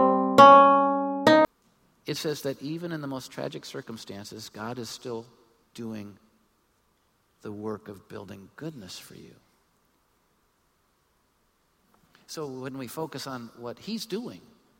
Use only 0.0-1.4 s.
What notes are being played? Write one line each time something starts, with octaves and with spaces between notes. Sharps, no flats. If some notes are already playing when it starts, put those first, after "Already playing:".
Already playing: G3 C4
C#4
D#4